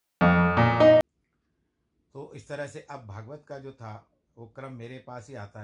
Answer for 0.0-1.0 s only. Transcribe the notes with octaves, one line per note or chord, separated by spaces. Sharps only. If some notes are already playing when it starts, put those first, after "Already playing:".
F2
A#2
D#4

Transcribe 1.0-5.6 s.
तो इस तरह से अब भागवत का जो था, वो क्रम मेरे पास ही आता